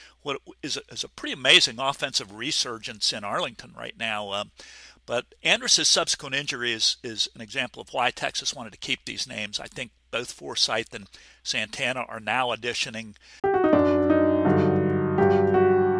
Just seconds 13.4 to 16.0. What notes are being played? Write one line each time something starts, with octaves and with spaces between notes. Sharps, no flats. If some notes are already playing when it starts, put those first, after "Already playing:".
G4
F#4
D#4
F#2 F#3 D4
D#4
G2 D3 F#3
G2 F#3 G4
F#4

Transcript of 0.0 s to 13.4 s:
what is a, is a pretty amazing offensive resurgence in Arlington right now. Um, but Andrus's subsequent injury is, is an example of why Texas wanted to keep these names. I think both Forsythe and Santana are now auditioning